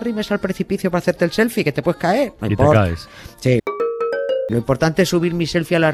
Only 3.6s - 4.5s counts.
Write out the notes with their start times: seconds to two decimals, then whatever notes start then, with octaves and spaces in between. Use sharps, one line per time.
3.67 G#4
3.80 A#4
4.01 A#4
4.13 C#5
4.29 C5